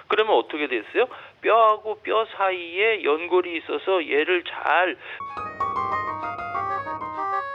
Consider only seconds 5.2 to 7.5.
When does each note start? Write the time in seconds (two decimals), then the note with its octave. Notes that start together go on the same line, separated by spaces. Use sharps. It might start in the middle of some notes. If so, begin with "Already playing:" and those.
Already playing: C#6
5.30 G#5
5.37 D#6
5.45 D#5
5.60 G4 C#6
5.76 G4 C6
5.92 D#5 C6
6.07 D#4 C#6
6.23 F5 D#6
6.38 F5 D#6
6.54 G4 C#6
6.70 C#5
6.78 C#6
6.86 D#4
7.01 D#4 C6
7.17 G4
7.32 C#5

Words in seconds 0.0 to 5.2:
그러면 어떻게 됐어요? 뼈하고 뼈 사이에 연골이 있어서 얘를 잘